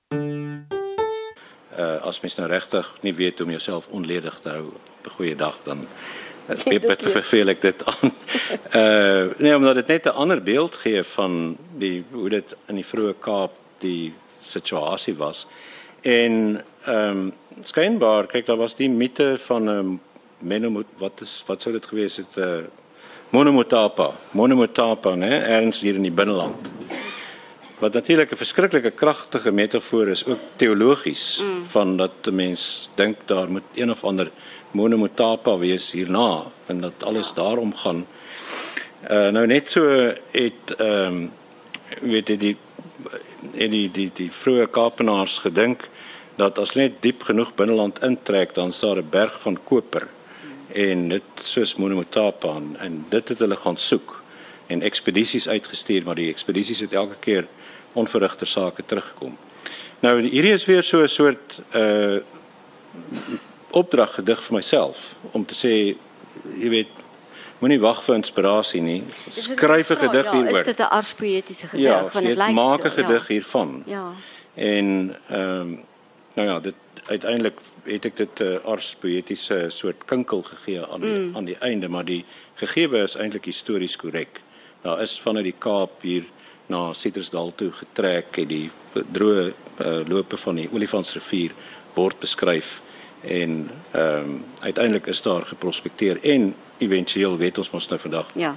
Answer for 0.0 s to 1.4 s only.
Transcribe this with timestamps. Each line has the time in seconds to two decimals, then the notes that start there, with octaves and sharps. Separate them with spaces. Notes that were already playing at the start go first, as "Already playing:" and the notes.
0.11 D3
0.71 G4
0.98 A4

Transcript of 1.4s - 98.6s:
uh, as mens nou regtig nie weet om jouself onledig te hou op 'n goeie dag dan skep dit verveel ek dit aan. Uh nee, omdat dit net 'n ander beeld gee van die hoe dit in die vroeë Kaap die situasie was. En ehm um, skynbaar kyk daar was die mite van 'n um, menomot wat is wat sou dit gewees het 'n uh, monomotapa, monomotapa, né, erns hier in die binneland wat natuurlik 'n verskriklike kragtige metafoor is ook teologies mm. van dat 'n mens dink daar moet een of ander monomotapa wees hierna en dat alles ja. daarom gaan. Uh nou net so het ehm um, weet jy die en die die die vroeë Kaapenaars gedink dat as net diep genoeg binneland intrek dan staan 'n berg van koper mm. en dit soos monomotapa en dit het hulle gaan soek en ekspedisies uitgestuur maar die ekspedisies het elke keer onverrigte sake terugkom. Nou hierdie is weer so 'n soort uh opdrag gedig vir myself om te sê jy weet moenie wag vir inspirasie nie. Skryf 'n gedig ja, hieroor. Is dit 'n arspoëtiese gedig ja, van dit lyk? Ja, maak 'n gedig ja. hiervan. Ja. En ehm um, nou ja, dit uiteindelik het ek dit 'n uh, arspoëtiese soort kinkel gegee aan die, mm. aan die einde, maar die gegewe is eintlik histories korrek. Daar is vanuit die Kaap hier na Citrusdal toe getrek het die droë uh, lope van die Olifantsrivier word beskryf en ehm um, uiteindelik is daar geprospekteer en éventueel weet ons mos nou vandag ja.